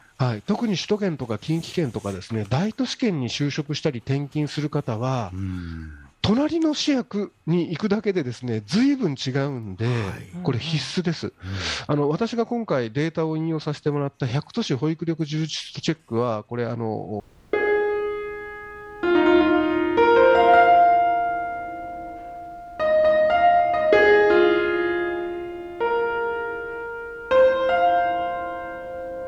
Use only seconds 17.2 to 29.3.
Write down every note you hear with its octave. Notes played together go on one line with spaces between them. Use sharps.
G#4
F4
D#4
F4
F4
A#4
C5
F5
F5
D#5
D#5
F5
D#5
G#4
F4
A#4
C5
F5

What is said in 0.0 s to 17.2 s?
はい、特に首都圏とか近畿圏とかですね大都市圏に就職したり転勤する方は、隣の市役に行くだけでですね、ずいぶん違うんで、これ必須です。あの、私が今回データを引用させてもらった100都市保育力充実チェックは、これ、あの、